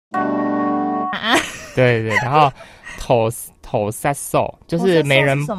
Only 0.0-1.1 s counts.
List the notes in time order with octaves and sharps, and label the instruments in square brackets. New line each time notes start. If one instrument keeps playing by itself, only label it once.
[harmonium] B2 G3 A3 [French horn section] D4 [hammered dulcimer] F#4